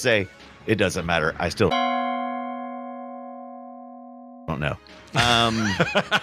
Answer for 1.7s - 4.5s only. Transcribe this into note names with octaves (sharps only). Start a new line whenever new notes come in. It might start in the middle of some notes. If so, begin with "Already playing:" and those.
B3 C#5 F5 F#5 C6